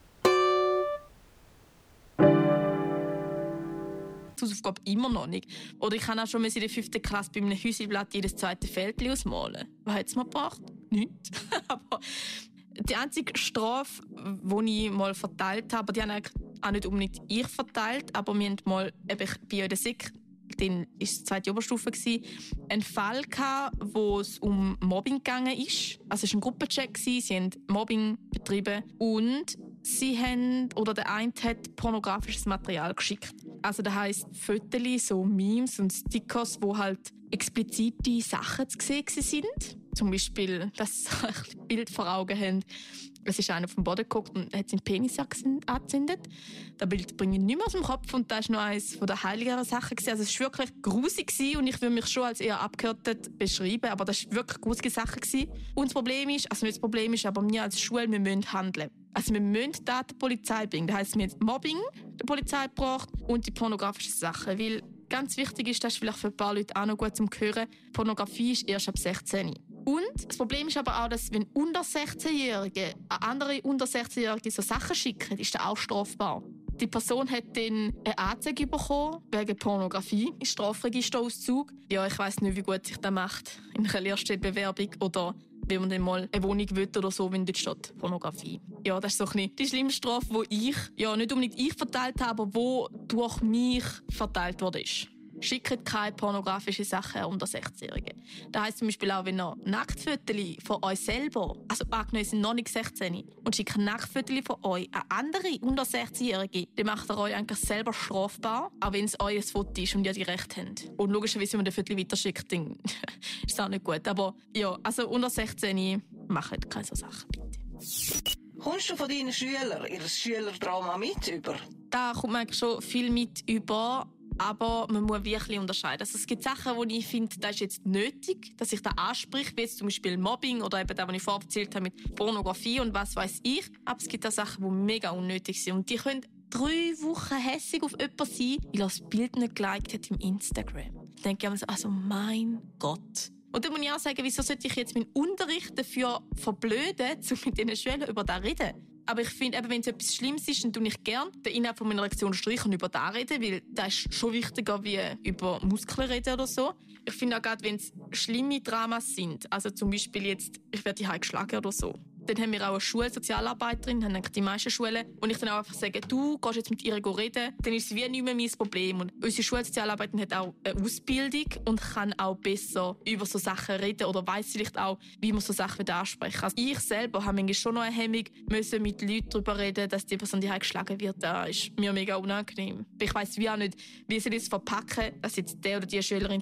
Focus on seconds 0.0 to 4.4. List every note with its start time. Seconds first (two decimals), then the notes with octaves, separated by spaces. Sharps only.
0.25 F#4 C5 D5
2.19 D3 E3 G3 D5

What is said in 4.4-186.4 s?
die Hausaufgaben immer noch nicht. Oder ich habe auch schon in der fünften Klasse bei einem Häuselblatt jedes zweite Feld ausmalen. Was hat es mir gebracht? Nichts. Aber die einzige Strafe, die ich mal verteilt habe, die habe auch nicht unbedingt ich verteilt, aber wir haben mal eben bei der SIG, dann war die zweite Oberstufe, einen Fall gehabt, wo es um Mobbing ist. Also es war ein Gruppencheck, sie haben Mobbing betrieben und sie haben, oder der eine hat pornografisches Material geschickt. Also das heisst Fotos, so Memes und Stickers, wo halt explizite Sachen zu sehen sind zum Beispiel, dass sie ein Bild vor Augen haben. Es ist einer vom Boden geguckt und hat seinen Penis angezündet. Das Bild bringe ich nicht mehr aus dem Kopf und das war noch eines der heiligeren Sachen. Also es war wirklich grusig und ich würde mich schon als eher abgehärtet beschreiben, aber das war wirklich grusige Sache. Und das Problem ist, also nicht das Problem ist, aber wir als Schule, wir müssen handeln. Also wir müssen da der Polizei bringen. Das heisst, wir haben Mobbing der Polizei gebracht und die pornografischen Sachen. Weil ganz wichtig ist, das ist vielleicht für ein paar Leute auch noch gut zum Hören, Pornografie ist erst ab 16. Und das Problem ist aber auch, dass wenn unter 16-Jährige andere unter 16-Jährige so Sachen schicken, ist das auch strafbar. Die Person hat dann eine Anzeige bekommen wegen Pornografie, im Strafregisterauszug. Ja, ich weiß nicht, wie gut sich das macht in einer Lehrstellenbewerbung oder wenn man dann mal eine Wohnung will oder so, wenn dort steht Pornografie. Ja, das ist so ein bisschen die schlimmste Strafe, die ich, ja nicht unbedingt ich verteilt habe, aber wo durch mich verteilt wurde. Schickt keine pornografischen Sachen unter 16-Jährigen. Das heisst zum Beispiel auch, wenn ihr Nacktfotos von euch selber, also angenommen, sind noch nicht 16 und schickt Nacktfotos von euch an andere unter 16-Jährige, dann macht ihr euch eigentlich selber strafbar, auch wenn es euer Foto ist und ihr die Rechte habt. Und logischerweise, wenn man den Foto weiterschickt, dann ist das auch nicht gut. Aber ja, also unter 16 macht keine so Sachen, bitte. Kommst du von deinen Schülern ihr Schülerdrama mit über? Da kommt man eigentlich schon viel mit über. Aber man muss wirklich unterscheiden. Also es gibt Sachen, wo ich finde, das ist jetzt nötig, dass ich da anspricht, wie jetzt zum Beispiel Mobbing oder eben das, was ich vorher erzählt habe mit Pornografie und was weiß ich. Aber es gibt auch Sachen, die mega unnötig sind. Und die können drei Wochen hässig auf jemanden sein, weil er das Bild nicht geliked hat im Instagram. Da denke ich mir so, also mein Gott. Und dann muss ich auch sagen, wieso sollte ich jetzt meinen Unterricht dafür verblöden, um mit diesen Schülern über das reden? Aber ich finde, wenn es etwas Schlimmes ist, dann tue ich gerne den Inhalt von meiner Lektion streichen und über das reden, weil das ist schon wichtiger, wie über Muskeln reden oder so. Ich finde auch gerade, wenn es schlimme Dramas sind, also zum Beispiel jetzt, ich werde hier geschlagen oder so, dann haben wir auch eine Schulsozialarbeiterin, haben die meisten Schulen. Und ich dann auch einfach sage, du gehst jetzt mit ihr reden, dann ist es wie nicht mehr mein Problem. Und unsere Schulsozialarbeiterin hat auch eine Ausbildung und kann auch besser über so Sachen reden oder weiß vielleicht auch, wie man so Sachen ansprechen Also ich selber habe manchmal schon noch eine Hemmung, müssen mit Leuten darüber reden, dass die Person die geschlagen wird. Das ist mir mega unangenehm. Ich weiß wie auch nicht, wie sie das verpacken, dass jetzt der oder die Schülerin